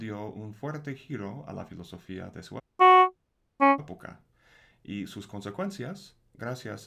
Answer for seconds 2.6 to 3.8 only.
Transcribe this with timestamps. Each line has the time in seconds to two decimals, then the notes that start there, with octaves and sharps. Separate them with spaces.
2.81 F#4
3.61 C#4